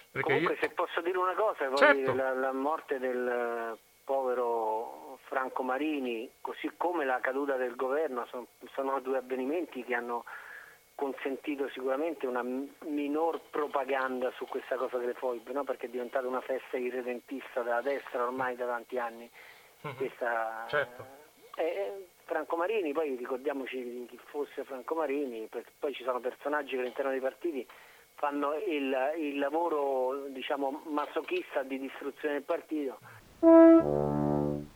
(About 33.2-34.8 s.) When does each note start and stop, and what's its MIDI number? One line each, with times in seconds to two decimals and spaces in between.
33.43 33.78 64
33.80 34.58 38